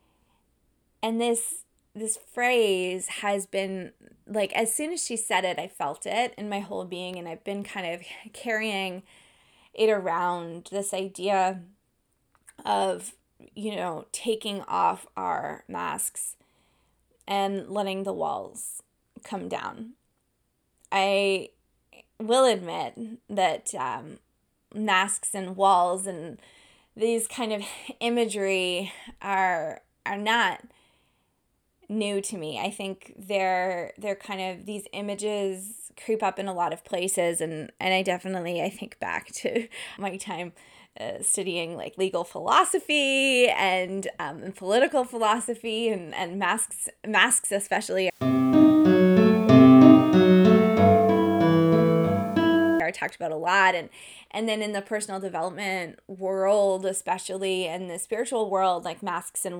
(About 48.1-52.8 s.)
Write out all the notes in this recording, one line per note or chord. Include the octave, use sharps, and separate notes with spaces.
C3
D#4
F#3
A3
C3
D#4
F#3
A3
G2
E4
E3
A3
G2
E4